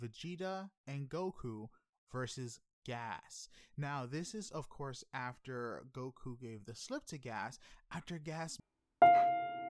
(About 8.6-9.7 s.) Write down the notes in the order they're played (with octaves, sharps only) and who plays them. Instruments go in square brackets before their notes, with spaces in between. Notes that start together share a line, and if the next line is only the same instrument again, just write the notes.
[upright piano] F5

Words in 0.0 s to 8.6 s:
Vegeta and Goku versus Gas. Now, this is, of course, after Goku gave the slip to Gas, after Gas